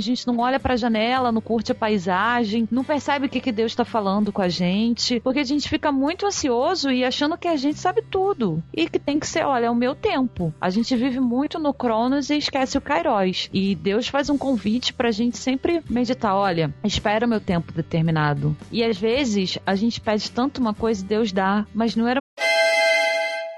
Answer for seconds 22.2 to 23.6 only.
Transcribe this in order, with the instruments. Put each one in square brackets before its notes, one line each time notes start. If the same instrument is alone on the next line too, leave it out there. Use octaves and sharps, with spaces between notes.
[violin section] E5 G#5 G6 C7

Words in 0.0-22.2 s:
A gente não olha pra janela, não curte a paisagem, não percebe o que, que Deus está falando com a gente, porque a gente fica muito ansioso e achando que a gente sabe tudo. E que tem que ser, olha, é o meu tempo. A gente vive muito no Cronos e esquece o Kairos. E Deus faz um convite pra gente sempre meditar, olha, espera o meu tempo determinado. E às vezes a gente pede tanto uma coisa e Deus dá, mas não era